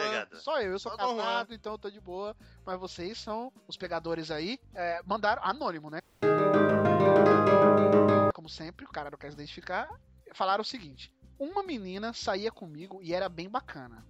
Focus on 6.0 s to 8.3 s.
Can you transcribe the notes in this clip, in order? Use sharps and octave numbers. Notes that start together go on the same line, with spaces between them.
D#3 G#4
G3
G#2 G4
G#2
D#3 F4
G3
G4
G#2
G#4
G#2
G3 G#4
G#2
G3
G#2
G3 G#4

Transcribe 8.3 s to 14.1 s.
Como sempre, o cara não quer se identificar. Falaram o seguinte: Uma menina saía comigo e era bem bacana.